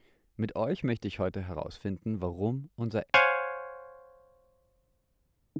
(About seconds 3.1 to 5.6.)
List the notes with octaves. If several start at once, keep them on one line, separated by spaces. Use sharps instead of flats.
C5 C#5 F5 F#5 G#5